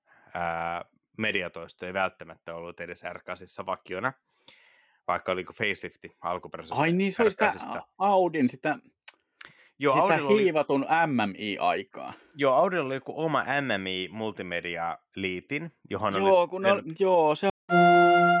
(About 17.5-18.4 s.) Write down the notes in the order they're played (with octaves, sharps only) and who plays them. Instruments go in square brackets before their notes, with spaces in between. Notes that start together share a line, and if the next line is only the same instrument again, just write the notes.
[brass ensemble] F3 [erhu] F5